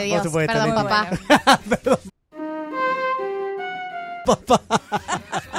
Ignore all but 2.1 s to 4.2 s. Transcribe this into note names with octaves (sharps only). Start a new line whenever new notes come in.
D#4
C5
G4
F#5
F5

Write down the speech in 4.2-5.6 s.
papá.